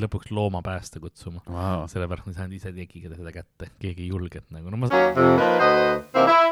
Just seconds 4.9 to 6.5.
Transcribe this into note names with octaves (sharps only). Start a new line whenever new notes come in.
D#2 F#3 A#3 C#4
F2 C3
F3 A#3 D#4 B4
D2 F#4 B4 C5 D#5
C3 E3 A#3 C4 D#4 E4
E4